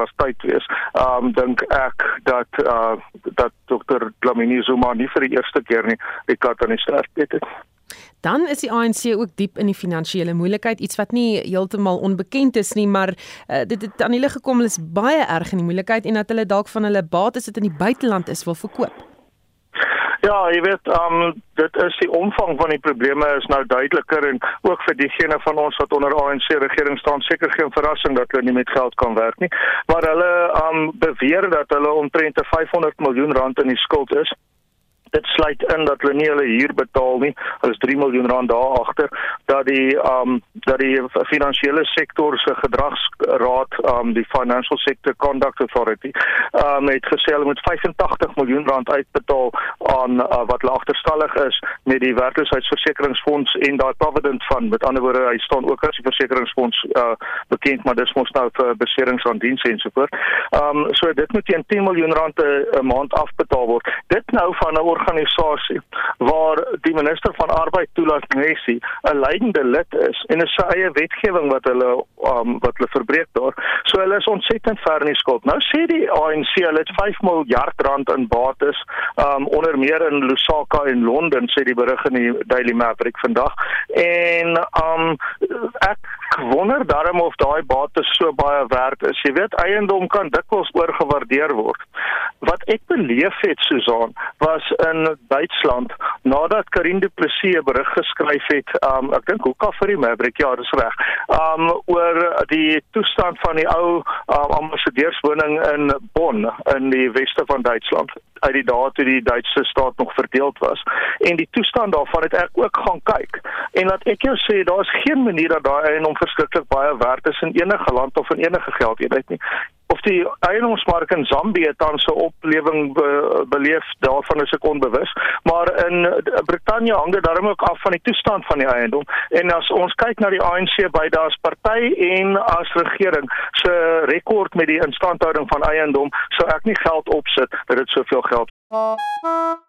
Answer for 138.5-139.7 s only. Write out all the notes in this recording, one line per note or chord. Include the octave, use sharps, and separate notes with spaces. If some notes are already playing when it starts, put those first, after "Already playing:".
A3
G#5
E4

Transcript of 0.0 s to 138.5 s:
as tyd wees. Um dink ek dat uh dat dokter Dlamini Zuma nie vir die eerste keer nie die kat aan die sterk het. Dan is die ANC ook diep in die finansiële moeilikheid, iets wat nie heeltemal onbekend is nie, maar uh, dit het aan hulle gekom hulle is baie erg in die moeilikheid en dat hulle dalk van hulle bates dit in die buiteland is wil verkoop. Ja, jy weet, ehm um, dit is die omvang van die probleme is nou duideliker en ook vir diegene van ons wat onder ANC regering staan, seker geen verrassing dat hulle nie met geld kan werk nie. Maar hulle ehm um, beweer dat hulle omtrent 500 miljoen rand in die skuld is dit sluit in dat hulle nie hulle huur betaal nie. Hulle is 3 miljoen rand daar agter dat die um dat die finansiële sektor se gedragsraad um die Financial Sector Conduct Authority um het gesê hulle moet 85 miljoen rand uitbetaal aan uh, wat agterstallig is met die werkloosheidsversekeringsfonds en daai provident fund. Met ander woorde, hy staan ook as die versekeringsfonds uh bekend, maar dis mos nou vir beserings aan dienste en so voort. Um so dit moet teen 10 miljoen rand 'n maand afbetaal word. Dit nou van 'n organisasie waar die minister van arbeid toelaat Messi 'n leidende lid is en 'n sy eie wetgewing wat hulle um, wat hulle verbreek daar. So hulle is ontsettend ver in die skuld. Nou sê die ANC hulle het 5 miljard rand in bates um, onder meer in Lusaka en Londen sê die berig in die Daily Maverick vandag. En um, ek wonder darm of daai bates so baie werd is. Jy weet eiendom kan dikwels oorgewaardeer word. Wat ek beleef het Susan was in Duitsland nadat Karin Du Plessis 'n berig geskryf het, um ek dink hoe kan vir die Maverick ja, dis reg. Um oor die toestand van die ou um, ambassadeurswoning in Bonn in die weste van Duitsland uit die dae toe die Duitse staat nog verdeeld was en die toestand daarvan het ek ook gaan kyk en laat ek jou sê daar's geen manier dat daai en om verskriklik baie werd is in enige land of in enige geldeenheid nie of die eienaarsmark in Zambië tans 'n oplewing be, beleef daarvan is ek onbewus. Maar in Brittanje hang dit darem ook af van die toestand van die eiendom. En as ons kyk na die ANC by daas party en as regering se rekord met die instandhouding van eiendom sou ek nie geld opsit dat dit soveel geld